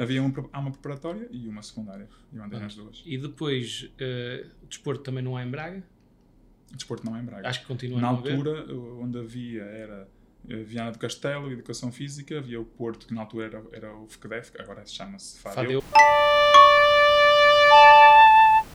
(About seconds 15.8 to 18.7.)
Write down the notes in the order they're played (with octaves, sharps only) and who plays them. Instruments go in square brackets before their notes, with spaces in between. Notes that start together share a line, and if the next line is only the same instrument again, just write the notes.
[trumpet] D5 [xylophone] A5 B6
[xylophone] C#6
[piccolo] A5